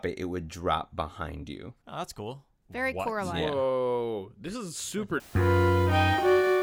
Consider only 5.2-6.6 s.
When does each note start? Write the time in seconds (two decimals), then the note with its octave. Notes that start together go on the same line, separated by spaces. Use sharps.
5.35 F#2 F4 B4
5.90 D#4 G5
6.21 F#4 D5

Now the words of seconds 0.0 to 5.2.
it, it would drop behind you. Oh, that's cool. Very What? Coraline. Yeah. Whoa. This is super